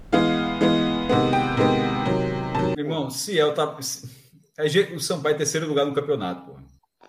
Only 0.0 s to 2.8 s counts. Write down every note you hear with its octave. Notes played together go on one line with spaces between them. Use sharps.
E3 G#3 B3 F5
E3 G#3 B3
C3 D#3 G#3 B3 F#5
G5
C3 D#3 G#3 B3
C3 D#3 F#3
C3 D#3 F#3 A5